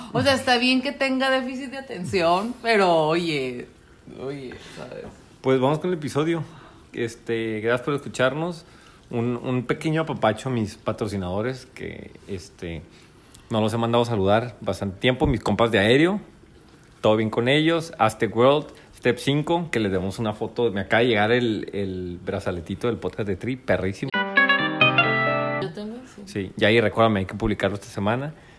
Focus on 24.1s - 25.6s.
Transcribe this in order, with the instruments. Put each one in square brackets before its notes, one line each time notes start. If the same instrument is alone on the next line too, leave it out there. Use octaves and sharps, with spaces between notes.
[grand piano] G3 [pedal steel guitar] B4
[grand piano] C4 [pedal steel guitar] C#5
[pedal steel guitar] C#5
[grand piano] D#3 [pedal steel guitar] D5
[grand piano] C3 [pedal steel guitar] D#5
[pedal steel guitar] F5
[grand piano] A3 [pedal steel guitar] E5
[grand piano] D4